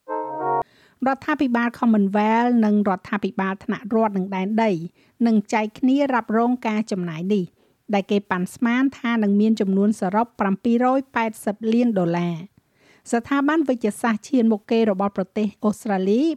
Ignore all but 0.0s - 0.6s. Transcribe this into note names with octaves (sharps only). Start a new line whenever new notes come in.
D#4 A4 C5
C#3
C#3 F#4 A#4